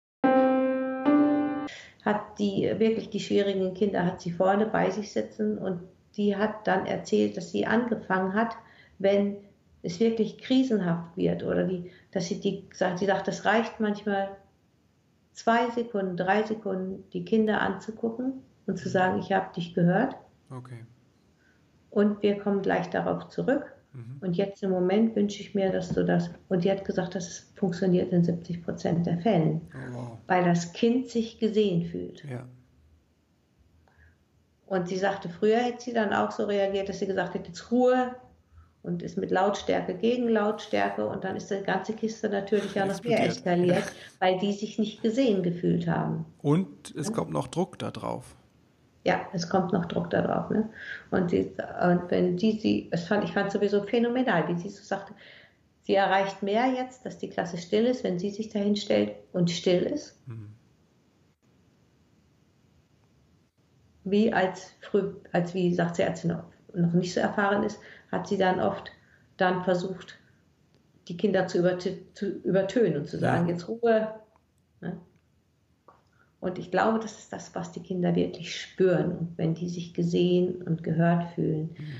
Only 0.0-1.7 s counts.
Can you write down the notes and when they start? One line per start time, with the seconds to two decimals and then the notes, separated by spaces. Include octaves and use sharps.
0.24 C4
1.05 D4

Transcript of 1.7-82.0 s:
hat die wirklich die schwierigen Kinder hat sie vorne bei sich sitzen und die hat dann erzählt, dass sie angefangen hat, wenn es wirklich krisenhaft wird oder die, dass sie die sagt, sie sagt, das reicht manchmal zwei Sekunden, drei Sekunden, die Kinder anzugucken und zu sagen, ich habe dich gehört. Okay. Und wir kommen gleich darauf zurück. Mhm. Und jetzt im Moment wünsche ich mir, dass du das. Und die hat gesagt, dass es funktioniert in 70 Prozent der Fällen, oh, wow. weil das Kind sich gesehen fühlt. Ja. Und sie sagte, früher hätte sie dann auch so reagiert, dass sie gesagt hätte, jetzt Ruhe und ist mit Lautstärke gegen Lautstärke und dann ist die ganze Kiste natürlich ja noch mehr eskaliert, weil die sich nicht gesehen gefühlt haben. Und es ja. kommt noch Druck da drauf. Ja, es kommt noch Druck da drauf. Ne? Und, die, und wenn die sie, es fand, ich fand sowieso phänomenal, wie sie so sagte, sie erreicht mehr jetzt, dass die Klasse still ist, wenn sie sich dahin stellt und still ist. Mhm. wie als früh, als wie sagt sie, als sie noch, noch nicht so erfahren ist, hat sie dann oft dann versucht, die Kinder zu, zu übertönen und zu sagen, ja. jetzt Ruhe. Ne? Und ich glaube, das ist das, was die Kinder wirklich spüren. Und wenn die sich gesehen und gehört fühlen, mhm.